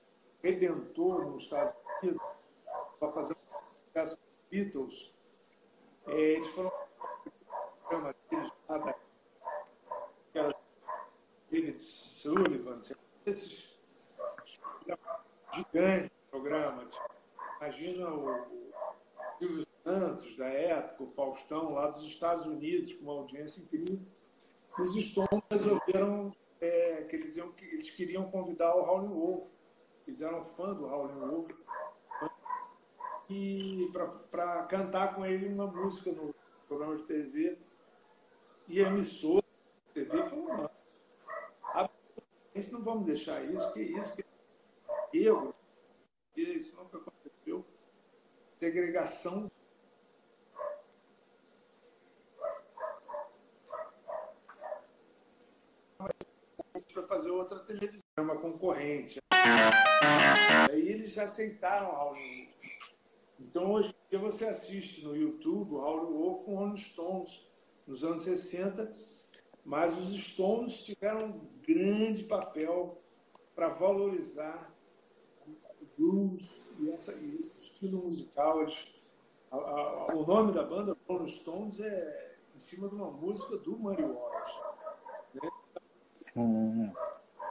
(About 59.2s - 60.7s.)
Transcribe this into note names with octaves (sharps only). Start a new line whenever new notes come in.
F#4
A#2
A2
G5
D#5
D3
C#2
G#4
D#2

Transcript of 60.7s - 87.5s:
Aí eles aceitaram Raul. Então hoje em dia você assiste no YouTube o Raul Wolf com Rolling Stones nos anos 60, mas os Stones tiveram um grande papel para valorizar o blues e, essa, esse estilo musical. A, a, o nome da banda, Rolling Stones, é em cima de uma música do Muddy Waters. Né? Hum.